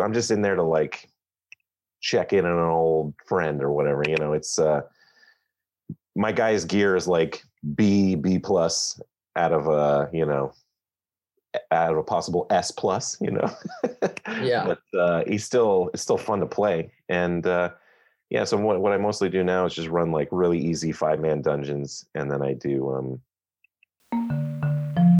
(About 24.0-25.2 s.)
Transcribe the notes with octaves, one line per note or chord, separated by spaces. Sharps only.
A#3
D3
D3
F3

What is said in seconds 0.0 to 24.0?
I'm just in there to like check in on an old friend or whatever." You know, it's uh, my guy's gear is like B B plus out of a you know out of a possible S plus, you know. Yeah. But uh, he's still it's still fun to play, and uh, yeah. So what what I mostly do now is just run like really easy five man dungeons, and then I do um,